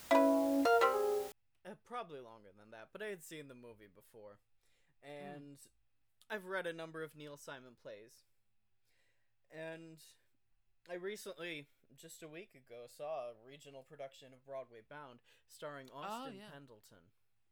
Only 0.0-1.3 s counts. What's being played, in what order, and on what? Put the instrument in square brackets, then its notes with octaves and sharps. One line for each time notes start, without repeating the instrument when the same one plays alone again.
[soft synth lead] C#4 [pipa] E4 B4
[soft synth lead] A#4 [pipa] F5
[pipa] G3 C4
[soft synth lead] G#4